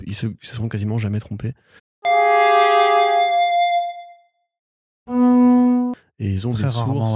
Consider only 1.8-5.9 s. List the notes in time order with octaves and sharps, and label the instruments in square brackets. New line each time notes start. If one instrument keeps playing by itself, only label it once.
[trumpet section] G4 G#4 [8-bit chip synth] F5
[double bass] B3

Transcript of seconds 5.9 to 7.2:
Et ils ont Très des sources.